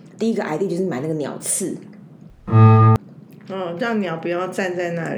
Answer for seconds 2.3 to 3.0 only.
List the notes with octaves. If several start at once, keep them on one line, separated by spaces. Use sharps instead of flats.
A2